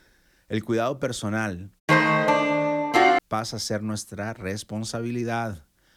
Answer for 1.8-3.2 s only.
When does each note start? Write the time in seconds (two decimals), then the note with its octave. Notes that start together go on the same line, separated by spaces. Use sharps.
1.89 D#3 A3 C5 D#5
2.28 D4
2.94 C4 D4 F4 F#4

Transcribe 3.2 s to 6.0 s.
pasa a ser nuestra responsabilidad,